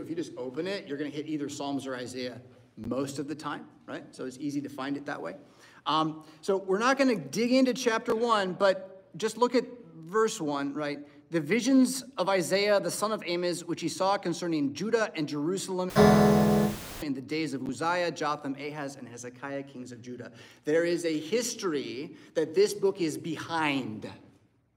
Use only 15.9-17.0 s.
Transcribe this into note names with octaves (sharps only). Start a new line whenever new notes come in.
E2 B2 D3 E3 G#3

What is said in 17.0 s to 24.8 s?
in the days of Uzziah, Jotham, Ahaz, and Hezekiah, kings of Judah. There is a history that this book is behind.